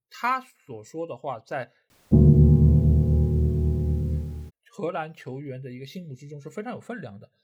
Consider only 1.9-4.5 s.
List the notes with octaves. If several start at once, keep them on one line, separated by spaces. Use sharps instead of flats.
D#1 D2